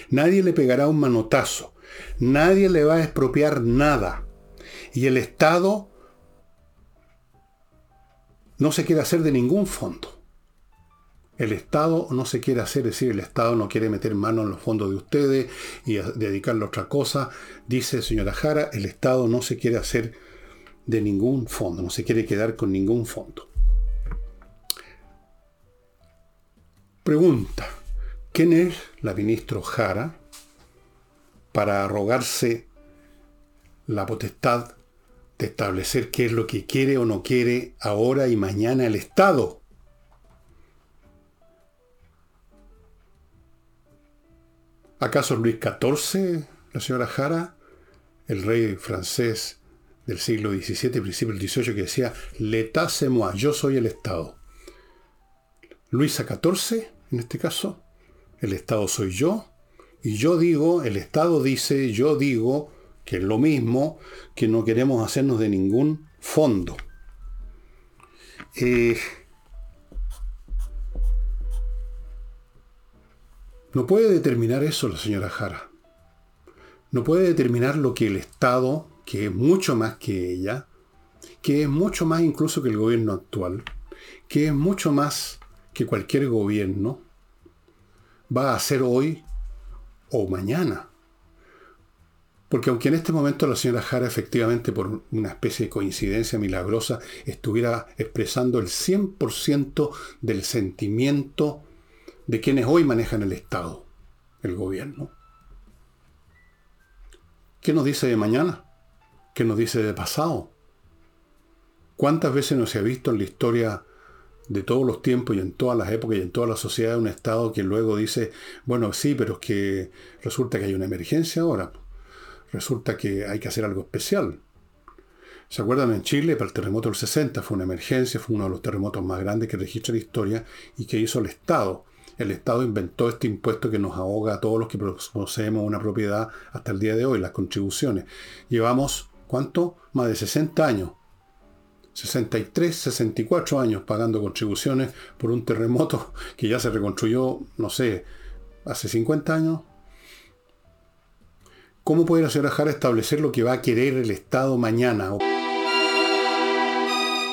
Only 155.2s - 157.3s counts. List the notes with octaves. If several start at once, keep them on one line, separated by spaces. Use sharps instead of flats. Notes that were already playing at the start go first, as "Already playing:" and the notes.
Already playing: B3 E4 G4
F6
D#6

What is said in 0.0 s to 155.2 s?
Nadie le pegará un manotazo. Nadie le va a expropiar nada. Y el Estado no se quiere hacer de ningún fondo. El Estado no se quiere hacer, es decir, el Estado no quiere meter mano en los fondos de ustedes y dedicarle a otra cosa. Dice señora Jara, el Estado no se quiere hacer de ningún fondo, no se quiere quedar con ningún fondo. Pregunta, ¿quién es la ministra Jara? para arrogarse la potestad de establecer qué es lo que quiere o no quiere ahora y mañana el Estado. ¿Acaso Luis XIV, la señora Jara, el rey francés del siglo XVII, principio del XVIII, que decía, l'état c'est moi, yo soy el Estado? Luisa XIV, en este caso, el Estado soy yo, y yo digo, el Estado dice, yo digo, que es lo mismo, que no queremos hacernos de ningún fondo. Eh, no puede determinar eso la señora Jara. No puede determinar lo que el Estado, que es mucho más que ella, que es mucho más incluso que el gobierno actual, que es mucho más que cualquier gobierno, va a hacer hoy o mañana. Porque aunque en este momento la señora Jara efectivamente por una especie de coincidencia milagrosa estuviera expresando el 100% del sentimiento de quienes hoy manejan el Estado, el gobierno. ¿Qué nos dice de mañana? ¿Qué nos dice de pasado? ¿Cuántas veces no se ha visto en la historia de todos los tiempos y en todas las épocas y en toda la sociedad un Estado que luego dice, bueno, sí, pero es que resulta que hay una emergencia ahora. Resulta que hay que hacer algo especial. ¿Se acuerdan en Chile para el terremoto del 60? Fue una emergencia, fue uno de los terremotos más grandes que registra la historia y que hizo el Estado. El Estado inventó este impuesto que nos ahoga a todos los que poseemos una propiedad hasta el día de hoy, las contribuciones. Llevamos, ¿cuánto? Más de 60 años 63, 64 años pagando contribuciones por un terremoto que ya se reconstruyó, no sé, hace 50 años. ¿Cómo puede la señora Jara establecer lo que va a querer el Estado mañana o